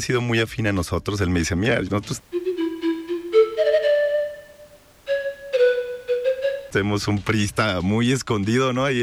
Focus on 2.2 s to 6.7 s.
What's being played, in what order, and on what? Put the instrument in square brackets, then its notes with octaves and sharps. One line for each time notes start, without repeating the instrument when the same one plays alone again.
[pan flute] F4
F#4
E4
E4
F4
A4
D#5
D5
D#5
D5
C#5
C5
B4
B4
C5
C#5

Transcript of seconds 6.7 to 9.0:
tenemos un priista muy escondido, ¿no? Y